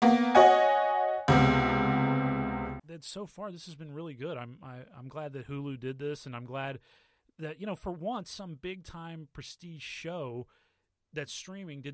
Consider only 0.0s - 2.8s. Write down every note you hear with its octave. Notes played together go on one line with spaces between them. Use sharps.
A#3 B3
F#4 C#5 D#5 F#5 G#5
C#2 C3 B3